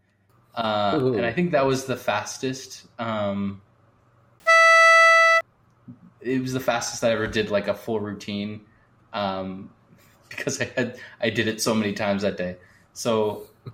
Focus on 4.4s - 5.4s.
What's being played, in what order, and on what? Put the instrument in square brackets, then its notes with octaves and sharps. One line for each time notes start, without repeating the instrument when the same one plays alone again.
[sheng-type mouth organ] E5